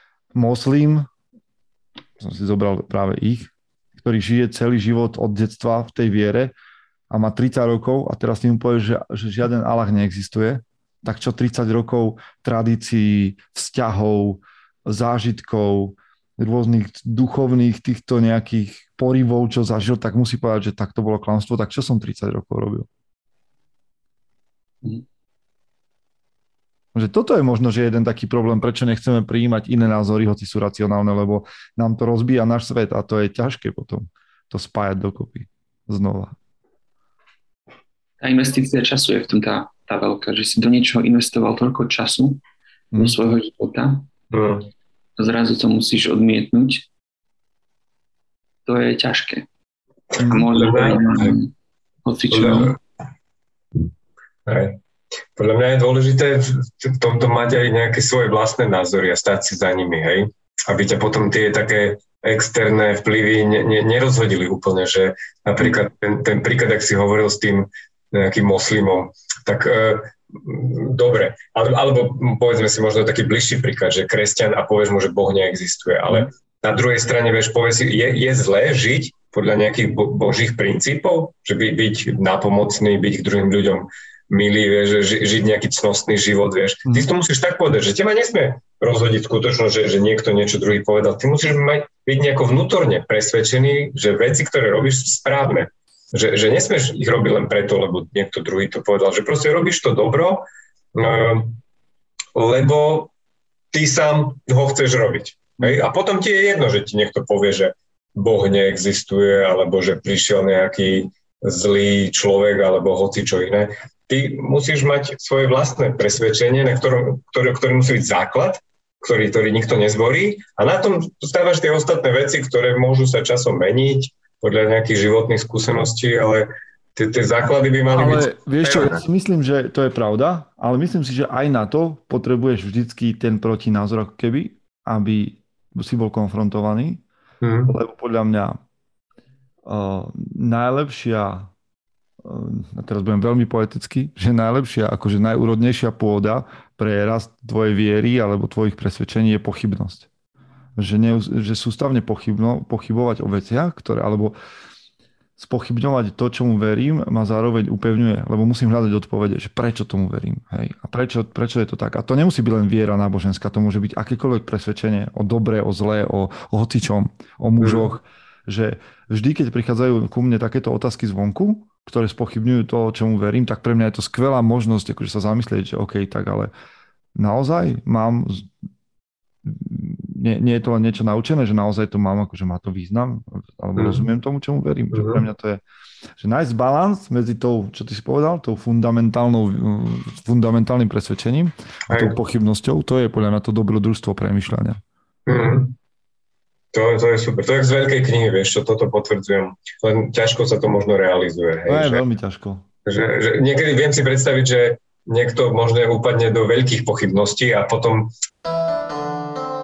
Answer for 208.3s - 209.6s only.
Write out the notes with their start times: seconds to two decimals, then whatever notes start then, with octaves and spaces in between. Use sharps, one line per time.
208.45 E3 E4
208.68 D4
208.90 D3 D4
209.36 C4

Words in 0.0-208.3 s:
moslim, som si zobral práve ich, ktorý žije celý život od detstva v tej viere a má 30 rokov a teraz tým povie, že, že žiaden Allah neexistuje, tak čo 30 rokov tradícií, vzťahov, zážitkov, rôznych duchovných týchto nejakých porivov, čo zažil, tak musí povedať, že tak to bolo klamstvo, tak čo som 30 rokov robil? Mm. Že toto je možno, že jeden taký problém, prečo nechceme prijímať iné názory, hoci sú racionálne, lebo nám to rozbíja náš svet a to je ťažké potom to spájať dokopy znova. Tá investícia času je v tom tá, tá veľká, že si do niečoho investoval toľko času mm. do svojho života mm. a zrazu to musíš odmietnúť. To je ťažké. A mm. môže aj hocičo. Hej. Podľa mňa je dôležité v tomto mať aj nejaké svoje vlastné názory a stať si za nimi, hej? Aby ťa potom tie také externé vplyvy ne, ne, nerozhodili úplne, že napríklad ten, ten príklad, ak si hovoril s tým nejakým moslimom, tak e, dobre, ale, alebo povedzme si možno taký bližší príklad, že kresťan a povieš mu, že Boh neexistuje, ale na druhej strane, vieš, povieš si, je, je zlé žiť podľa nejakých bo, božích princípov, že by, byť napomocný, byť k druhým ľuďom milý, vieš, ži, žiť nejaký cnostný život, vieš. Ty mhm. to musíš tak povedať, že teba nesmie rozhodiť skutočnosť, že, že niekto niečo druhý povedal. Ty musíš mať, byť nejako vnútorne presvedčený, že veci, ktoré robíš, sú správne. Že, že nesmieš ich robiť len preto, lebo niekto druhý to povedal. Že proste robíš to dobro, uh, lebo ty sám ho chceš robiť. Hej? A potom ti je jedno, že ti niekto povie, že Boh neexistuje, alebo že prišiel nejaký zlý človek, alebo hoci čo iné ty musíš mať svoje vlastné presvedčenie, na ktorom, ktoré, ktoré musí byť základ, ktorý, ktorý nikto nezborí. A na tom stávaš tie ostatné veci, ktoré môžu sa časom meniť podľa nejakých životných skúseností, ale tie, tie základy by mali ale byť... vieš čo, ja si myslím, že to je pravda, ale myslím si, že aj na to potrebuješ vždycky ten protinázor ako keby, aby si bol konfrontovaný, hmm. lebo podľa mňa uh, najlepšia a teraz budem veľmi poetický, že najlepšia, akože najúrodnejšia pôda pre rast tvojej viery alebo tvojich presvedčení je pochybnosť. Že, ne, že sústavne pochybno, pochybovať o veciach, ktoré, alebo spochybňovať to, čomu verím, ma zároveň upevňuje, lebo musím hľadať odpovede, že prečo tomu verím. Hej? A prečo, prečo je to tak? A to nemusí byť len viera náboženská, to môže byť akékoľvek presvedčenie o dobre, o zlé, o, o hocičom, o mužoch. Mm. Že vždy, keď prichádzajú ku mne takéto otázky zvonku, ktoré spochybňujú to, čomu verím, tak pre mňa je to skvelá možnosť akože sa zamyslieť, že OK, tak ale naozaj mám nie, nie je to len niečo naučené, že naozaj to mám, akože má to význam, alebo mm. rozumiem tomu, čomu verím. Mm. Že pre mňa to je, že nájsť balans medzi tou, čo ty si povedal, tou fundamentálnou, fundamentálnym presvedčením a tou pochybnosťou, to je podľa mňa to dobrodružstvo premyšľania. Mm. To, to je super. To je z veľkej knihy, vieš, čo toto potvrdzujem. Len ťažko sa to možno realizuje. Hej, to je že, veľmi ťažko. Že, že niekedy viem si predstaviť, že niekto možno upadne do veľkých pochybností a potom